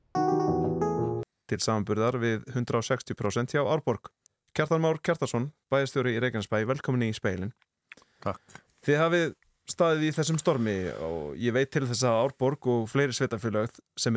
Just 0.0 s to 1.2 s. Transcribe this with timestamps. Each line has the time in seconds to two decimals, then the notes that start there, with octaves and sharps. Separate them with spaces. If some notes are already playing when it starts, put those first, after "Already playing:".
0.15 D#3 F#4
0.28 D#3 G4
0.40 F#4
0.48 E2
0.64 E2
0.81 A3 G#4
0.98 A#2